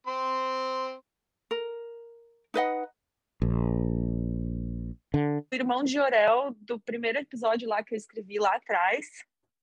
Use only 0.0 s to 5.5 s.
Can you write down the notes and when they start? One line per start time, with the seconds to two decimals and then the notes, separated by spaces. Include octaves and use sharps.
0.07 C4 C6
1.51 A#4
2.54 D#4 B4 D#5 F#5
3.42 A#1
5.14 D3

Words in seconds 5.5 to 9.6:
Irmão de Jorel, do primeiro episódio lá que eu escrevi lá atrás.